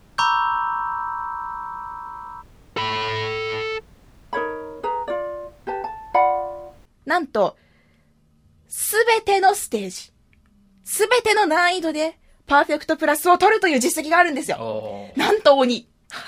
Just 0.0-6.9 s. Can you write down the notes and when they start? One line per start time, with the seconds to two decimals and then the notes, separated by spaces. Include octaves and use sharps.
0.18 A#5 B5 C#6 D6 E6 G6
2.77 A4 B5
4.33 D#4 A#4 C#5 B5
4.83 G#4 B4 A#5
5.08 F4 D5
5.67 G4 B4 A5
5.84 A5
6.14 F4 D5 F#5 B5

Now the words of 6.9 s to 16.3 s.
なんと、すべてのステージ、すべての難易度で、パーフェクトプラスを取るという実績があるんですよ。なんと鬼。